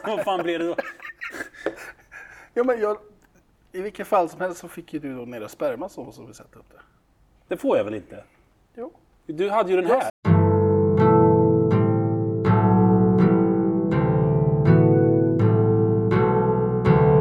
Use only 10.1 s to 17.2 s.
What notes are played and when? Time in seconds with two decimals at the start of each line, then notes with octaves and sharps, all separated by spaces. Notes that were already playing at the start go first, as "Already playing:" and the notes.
10.25 G1 G2 E3 A3
10.97 B2 A3 E4
11.71 A2 G3 C4
12.44 B1 A2 F#3 A3
13.18 A1 A2 E3 G3 B3
13.91 D2 C3 G3 C4
14.65 A2 E3 B3 F#4
15.39 B1 A2 G3
16.11 B1 B2 A3 C4 F#4
16.85 E1 D2 C3 F#3 B3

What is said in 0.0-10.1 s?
Vad fan blir det då? Ja, men jag, I vilket fall som helst så fick ju du donera sperma så som vi sätter upp det. Det får jag väl inte? Jo. Du hade ju den Jag här.